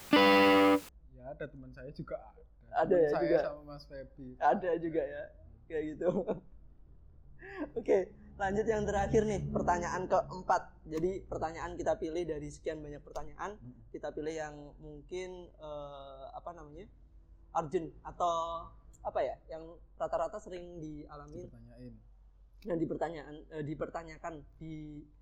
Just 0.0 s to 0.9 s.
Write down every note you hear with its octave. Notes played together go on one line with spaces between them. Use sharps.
D4 B4